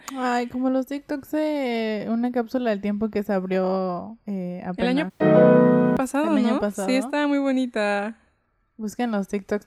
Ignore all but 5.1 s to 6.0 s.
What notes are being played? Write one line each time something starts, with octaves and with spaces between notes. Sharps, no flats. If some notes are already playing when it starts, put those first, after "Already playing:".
D#3 F#3 A3 D#4 D#5
B3 B4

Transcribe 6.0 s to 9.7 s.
pasado, El año pasado. Sí, estaba muy bonita. Busquen los TikToks.